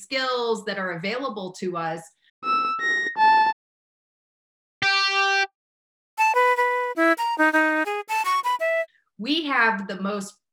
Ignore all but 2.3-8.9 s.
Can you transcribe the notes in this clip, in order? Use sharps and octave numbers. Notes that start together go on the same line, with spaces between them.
E6
A#6
A5
G4
A5
B4
B4
E4
A#5
D#4
D#4
G#4
A5
C#6
B5
E5